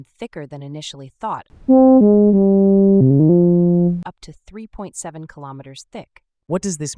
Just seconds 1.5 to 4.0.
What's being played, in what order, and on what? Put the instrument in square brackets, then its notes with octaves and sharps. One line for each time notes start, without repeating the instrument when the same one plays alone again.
[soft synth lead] C4
G#3
G3
C3
C#3
D#3
F3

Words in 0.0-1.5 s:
thicker than initially thought,